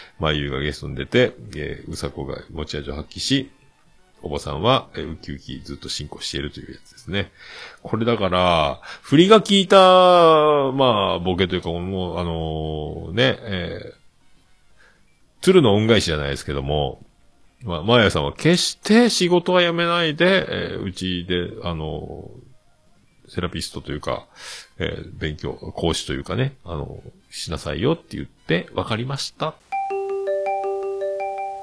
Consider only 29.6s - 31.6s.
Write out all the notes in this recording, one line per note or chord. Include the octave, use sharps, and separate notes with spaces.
G5
G4
G4
D5
G5
G4
G4
D5
G5
G5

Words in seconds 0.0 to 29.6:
眉がゲストに出て、えーうさこが持ち味を発揮し、おばさんは、えウキウキずっと進行しているというやつですね。これだから、振りが効いた、まあ、ボケというか、もう、あのね、えー、鶴の恩返しじゃないですけども、まあ、マヤさんは決して仕事は辞めないで、えーうちで、あのセラピストというか、えー勉強、講師というかね、あのしなさいよって言って、わかりました。